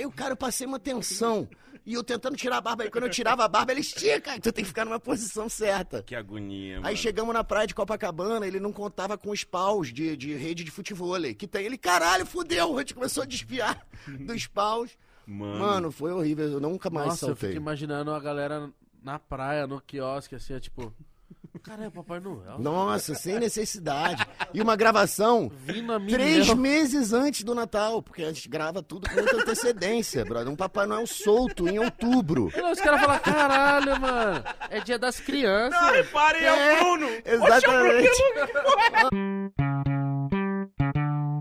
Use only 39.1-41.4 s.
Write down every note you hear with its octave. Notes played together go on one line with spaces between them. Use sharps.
G3
C#3
C#3
G3
C#3
D3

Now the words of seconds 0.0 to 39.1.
E o cara, eu passei uma tensão. E eu tentando tirar a barba, aí quando eu tirava a barba, ele estica! Tu tem que ficar numa posição certa. Que agonia, mano. Aí chegamos na praia de Copacabana, ele não contava com os paus de, de rede de futebol que tem. Ele, caralho, fudeu! A gente começou a desfiar dos paus. Mano. Mano, foi horrível, eu nunca mais Nossa, eu saltei. fico imaginando a galera na praia, no quiosque, assim, é tipo... Caramba, Papai Noel. Nossa, sem necessidade. E uma gravação três meses antes do Natal, porque a gente grava tudo com muita antecedência, brother. Um Papai Noel solto em outubro. Não, Os caras falam, caralho, mano, é dia das crianças. Não, reparem, é, É, o Bruno. exatamente.